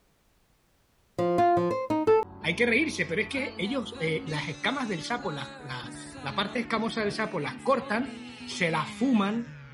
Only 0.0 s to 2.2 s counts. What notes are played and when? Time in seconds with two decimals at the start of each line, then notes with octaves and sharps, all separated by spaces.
1.18 F3
1.38 F4
1.57 F3
1.71 C5
1.90 D#4
2.07 A4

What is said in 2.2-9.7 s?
Hay que reírse, pero es que ellos, eh, las escamas del sapo, la- la parte escamosa del sapo, las cortan, se las fuman